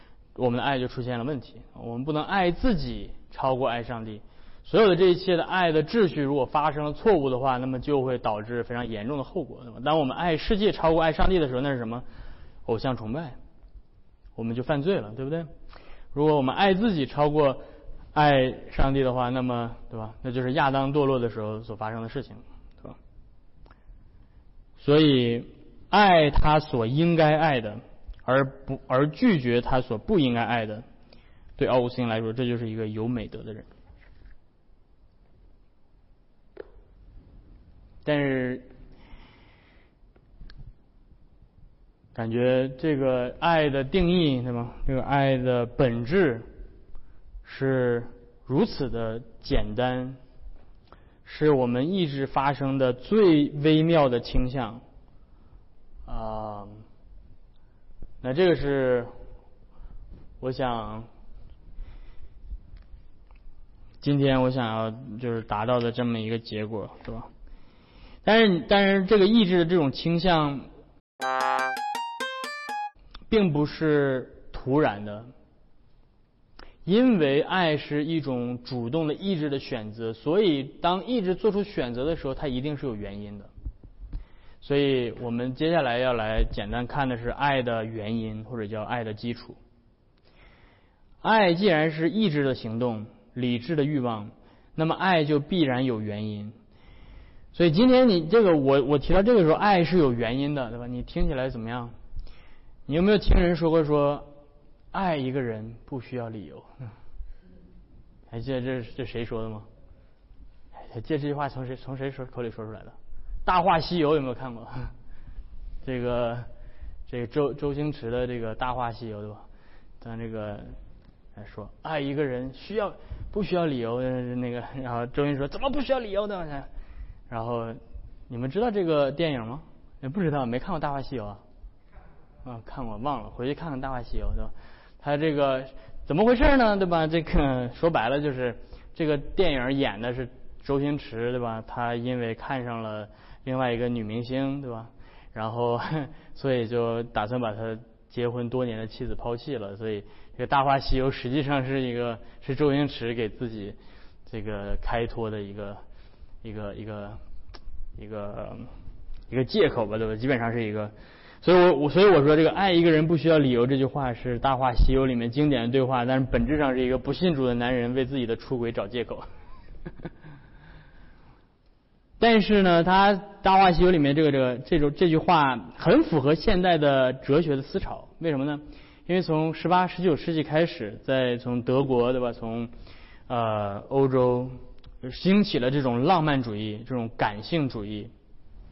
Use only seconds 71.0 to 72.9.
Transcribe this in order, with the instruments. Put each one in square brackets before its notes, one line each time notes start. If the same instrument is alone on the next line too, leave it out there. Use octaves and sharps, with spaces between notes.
[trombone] C3 [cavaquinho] G5
[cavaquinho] G#5
G5
G#5
A#5
C5
D5
G#5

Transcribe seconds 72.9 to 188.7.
并不是突然的，因为爱是一种主动的意志的选择，所以当意志做出选择的时候，它一定是有原因的。所以我们接下来要来简单看的是爱的原因，或者叫爱的基础。爱既然是意志的行动、理智的欲望，那么爱就必然有原因。所以今天你这个我我提到这个时候，爱是有原因的，对吧？你听起来怎么样？你有没有听人说过说，爱一个人不需要理由？还记得这这谁说的吗？还记得这句话从谁从谁说口里说出来的？《大话西游》有没有看过？这个这个周周星驰的这个《大话西游》对吧？咱这个来说，爱一个人需要不需要理由？那个然后周星驰说怎么不需要理由呢？然后，你们知道这个电影吗？也不知道，没看过《大话西游》啊？啊，看过，忘了，回去看看《大话西游》对吧？他这个怎么回事呢？对吧？这个说白了就是这个电影演的是周星驰对吧？他因为看上了另外一个女明星对吧？然后所以就打算把他结婚多年的妻子抛弃了。所以这个《大话西游》实际上是一个是周星驰给自己这个开脱的一个。一个一个一个一个借口吧，对吧？基本上是一个，所以我我所以我说这个爱一个人不需要理由这句话是《大话西游》里面经典的对话，但是本质上是一个不信主的男人为自己的出轨找借口。但是呢，他《大话西游》里面这个这个这种这句话很符合现代的哲学的思潮，为什么呢？因为从十八十九世纪开始，在从德国对吧，从呃欧洲。兴起了这种浪漫主义，这种感性主义。